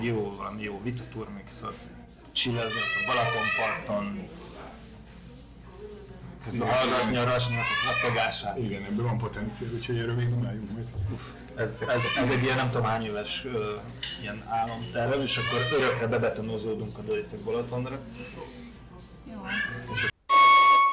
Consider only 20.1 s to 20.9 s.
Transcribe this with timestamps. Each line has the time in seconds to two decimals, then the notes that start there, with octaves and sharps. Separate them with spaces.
20.32 C#6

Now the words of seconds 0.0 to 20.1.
jó, valami jó Vita Turmixot, chillezni ott a Balatonparton, közben hallgatni a rasnynak a kattogását. Igen, ebben van potenciál, úgyhogy erről még dumáljunk majd. Ez, ez, ez egy ilyen nem tudom hány éves ö, ilyen álomtervem, és akkor örökre bebetonozódunk a Daliszek Balatonra. Jó. És